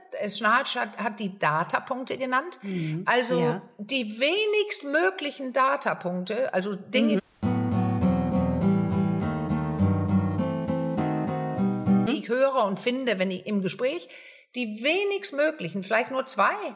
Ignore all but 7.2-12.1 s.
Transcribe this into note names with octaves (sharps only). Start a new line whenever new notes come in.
A2 F#3 B3
A2 F#3 B3
E2 B2 F#3 C4
E2 B2 F#3 C4
A2 E3 G3
A2 E3 G3
D#2 D#3 A3 D#4
D#2 D#3 A3 D#4
G2 D#3 F#3
G2 D#3 F#3
E3 A3 C4
E3 A3 C4
D#3 A3 C4 D#4 F#4
D#3 A3 C4 D#4 F#4
B2 G3 D#4
B2 G3 D#4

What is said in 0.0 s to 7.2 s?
Schnarch hat, hat die Datapunkte genannt. Mhm. Also ja. die wenigst möglichen Datapunkte, also Dinge, mhm.